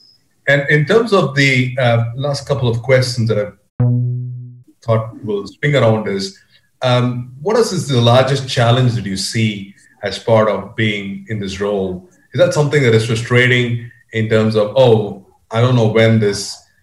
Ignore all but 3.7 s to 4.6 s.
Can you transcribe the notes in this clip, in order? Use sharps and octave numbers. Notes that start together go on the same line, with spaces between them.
B2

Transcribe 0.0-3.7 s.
And in terms of the uh, last couple of questions that I